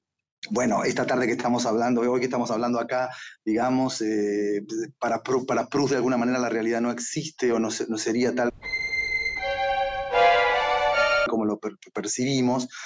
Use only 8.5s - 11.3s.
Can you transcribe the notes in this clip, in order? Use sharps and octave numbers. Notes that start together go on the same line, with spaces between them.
C7
C#5 G5
B4 C5 D5 F5 G#5 B5
D5 F#5 A5
D5 D#5 F6 C#7